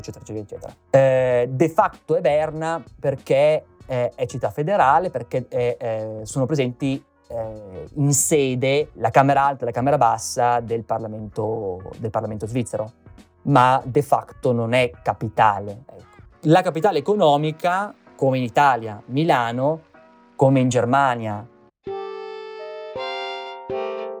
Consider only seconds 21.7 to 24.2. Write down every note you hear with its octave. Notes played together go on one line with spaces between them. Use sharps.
G4 A4
D#5
G4 C5 F5 A#5
A3 G4 A#4 C5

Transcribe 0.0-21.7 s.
eccetera, eccetera, eccetera. Eh, de facto è Berna perché è città federale, perché è, sono presenti eh, in sede la Camera Alta e la Camera Bassa del Parlamento, del Parlamento svizzero, ma de facto non è capitale. Ecco. La capitale economica, come in Italia, Milano, come in Germania,